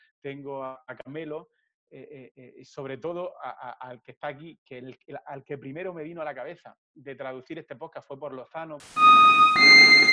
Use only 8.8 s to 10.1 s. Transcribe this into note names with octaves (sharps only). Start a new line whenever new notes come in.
D#6
C7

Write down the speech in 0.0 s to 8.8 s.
tengo a, Camelo, eh, eh, y sobre todo al que está aquí, que al que primero me vino a la cabeza de traducir este podcast fue por Lozano,